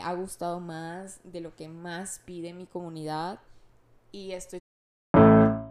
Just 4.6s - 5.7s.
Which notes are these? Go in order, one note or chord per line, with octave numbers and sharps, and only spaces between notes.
A1 A2 A3